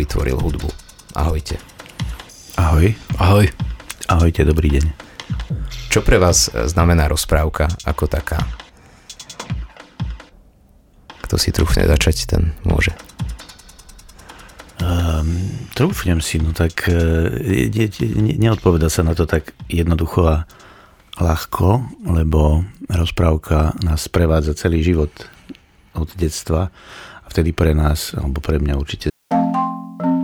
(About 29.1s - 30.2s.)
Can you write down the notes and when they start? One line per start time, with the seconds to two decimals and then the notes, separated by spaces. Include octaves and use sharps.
29.31 F3 A3 C4 F5 A5
29.54 G5 C6
30.00 F3 C4